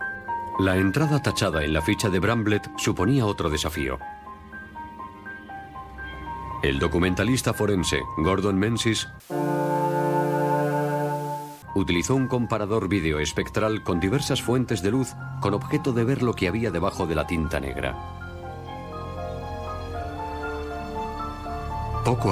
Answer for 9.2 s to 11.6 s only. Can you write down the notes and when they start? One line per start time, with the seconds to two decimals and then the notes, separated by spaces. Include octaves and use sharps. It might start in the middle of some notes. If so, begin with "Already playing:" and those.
9.31 D3 F3 A5